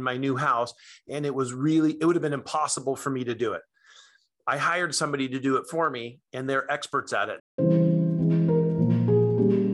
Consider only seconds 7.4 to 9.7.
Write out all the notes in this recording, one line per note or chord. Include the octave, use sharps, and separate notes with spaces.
C#3 E3 G3 C4 E4 C5
E3 G#3 C4 E4
A#4
A#2 F3 A#3
G#4
G3 A#3 C#4 G4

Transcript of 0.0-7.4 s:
my new house and it was really it would have been impossible for me to do it I hired somebody to do it for me and they're experts at it.